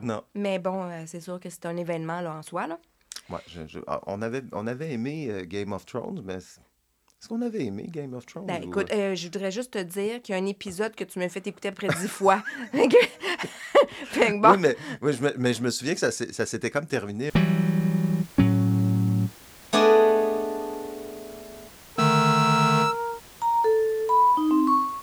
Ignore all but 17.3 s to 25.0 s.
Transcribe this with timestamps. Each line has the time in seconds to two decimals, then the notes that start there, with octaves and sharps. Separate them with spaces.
17.35 E3 F#3 G3
18.38 A2 F#3 C#4
19.73 A3 B3 D4 G#4 D5 D#5
21.98 D3 D#3 A3 A#4 E6
23.42 A#5
23.64 A4
24.09 B5
24.37 D#4
24.51 C4
24.67 C#6